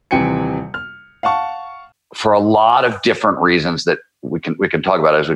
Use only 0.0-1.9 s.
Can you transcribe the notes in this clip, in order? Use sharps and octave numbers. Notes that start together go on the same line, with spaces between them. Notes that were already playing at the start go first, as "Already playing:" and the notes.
D#1 C3 E3 G5 G#5 C#7
F6
F5 F#5 A5 C#6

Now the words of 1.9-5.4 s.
for a lot of different reasons that we can we can talk about as we